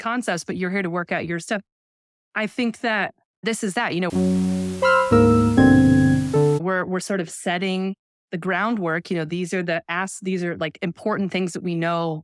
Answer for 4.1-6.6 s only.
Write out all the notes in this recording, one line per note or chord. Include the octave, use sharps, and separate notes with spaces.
F#2 F#3
C5 B5 C6 E6 F6
D2 G#2 A#3 A#4 E6
A#1 G2 B2 D3 C4 G#6
D3 A4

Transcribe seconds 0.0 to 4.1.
concepts, but you're here to work out your stuff. I think that this is that, you know,